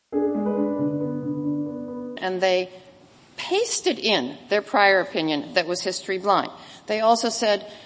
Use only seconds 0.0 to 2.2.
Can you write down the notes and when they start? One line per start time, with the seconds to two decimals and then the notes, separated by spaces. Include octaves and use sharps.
0.12 D4 G#4
0.35 G#3
0.46 B4
0.56 D4
0.78 D3
1.00 B3
1.22 D3
1.44 D4
1.66 B3
1.88 B3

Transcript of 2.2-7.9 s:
and they pasted in their prior opinion that was history blind. They also said